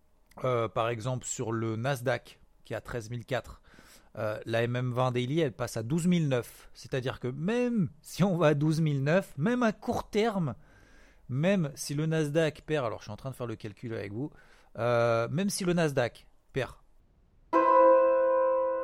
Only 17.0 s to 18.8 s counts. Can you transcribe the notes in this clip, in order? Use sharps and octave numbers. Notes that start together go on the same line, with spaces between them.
E4 B4 C5